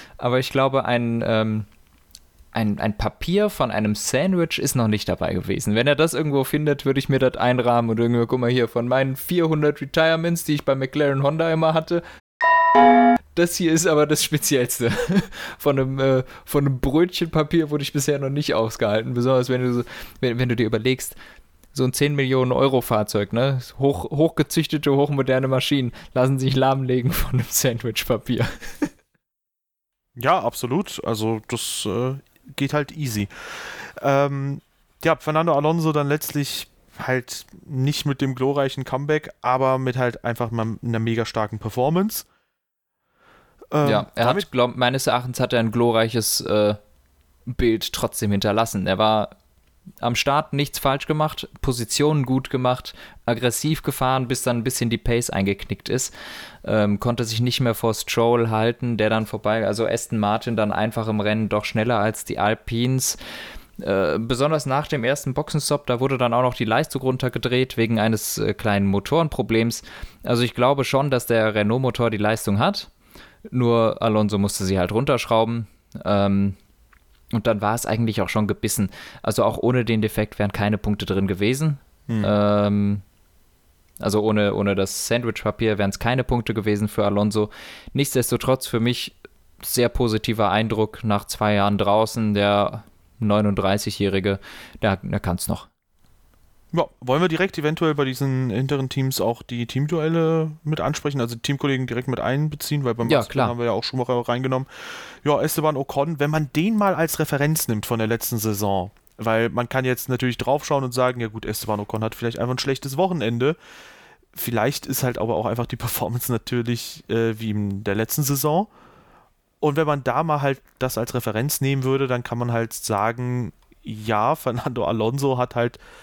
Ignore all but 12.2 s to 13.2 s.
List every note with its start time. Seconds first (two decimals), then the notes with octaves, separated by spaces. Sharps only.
12.41 E5 B5 A#6
12.75 B3 G#4 E5 F5 G#5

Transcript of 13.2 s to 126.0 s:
das hier ist aber das Speziellste. von, einem, äh, von einem Brötchenpapier wurde ich bisher noch nicht ausgehalten. Besonders wenn du, wenn, wenn du dir überlegst, so ein 10 Millionen Euro Fahrzeug, ne? Hoch, hochgezüchtete, hochmoderne Maschinen lassen sich lahmlegen von einem Sandwichpapier. ja, absolut. Also das äh, geht halt easy. Ähm, ja, Fernando Alonso dann letztlich halt nicht mit dem glorreichen Comeback, aber mit halt einfach mal einer mega starken Performance. Ähm, ja, er hat, glaub, meines Erachtens hat er ein glorreiches äh, Bild trotzdem hinterlassen. Er war am Start nichts falsch gemacht, Positionen gut gemacht, aggressiv gefahren, bis dann ein bisschen die Pace eingeknickt ist. Ähm, konnte sich nicht mehr vor Stroll halten, der dann vorbei, also Aston Martin dann einfach im Rennen doch schneller als die Alpines. Äh, besonders nach dem ersten Boxenstopp, da wurde dann auch noch die Leistung runtergedreht wegen eines äh, kleinen Motorenproblems. Also ich glaube schon, dass der Renault-Motor die Leistung hat. Nur Alonso musste sie halt runterschrauben. Ähm, und dann war es eigentlich auch schon gebissen. Also auch ohne den Defekt wären keine Punkte drin gewesen. Hm. Ähm, also ohne, ohne das Sandwich-Papier wären es keine Punkte gewesen für Alonso. Nichtsdestotrotz für mich sehr positiver Eindruck nach zwei Jahren draußen. Der 39-Jährige, der, der kann es noch. Ja, wollen wir direkt eventuell bei diesen hinteren Teams auch die Teamduelle mit ansprechen, also Teamkollegen direkt mit einbeziehen, weil beim ja, klar. haben wir ja auch Schumacher reingenommen. Ja, Esteban Ocon, wenn man den mal als Referenz nimmt von der letzten Saison, Weil man kann jetzt natürlich draufschauen und sagen, ja gut, Esteban Ocon hat vielleicht einfach ein schlechtes Wochenende. Vielleicht ist halt aber auch einfach die Performance natürlich äh, wie in der letzten Saison. Und wenn man da mal halt das als Referenz nehmen würde, dann kann man halt sagen, ja, Fernando Alonso hat halt